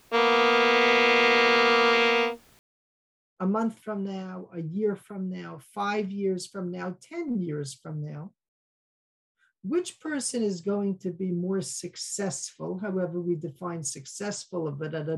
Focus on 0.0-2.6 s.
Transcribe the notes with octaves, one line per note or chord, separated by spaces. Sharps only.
A#3 B3